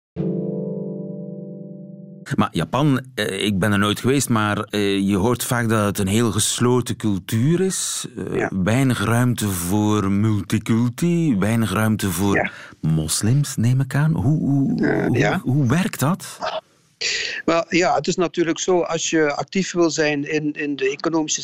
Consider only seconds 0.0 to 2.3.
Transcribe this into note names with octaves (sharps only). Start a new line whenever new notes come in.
D3 E3 F3 G3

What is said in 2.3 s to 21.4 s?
Maar Japan, eh, ik ben er nooit geweest, maar eh, je hoort vaak dat het een heel gesloten cultuur is. Eh, weinig ruimte voor multiculti, weinig ruimte voor moslims, neem ik aan. Hoe, hoe, hoe, hoe werkt dat? Wel, ja, het is natuurlijk zo, als je actief wil zijn in, in de economische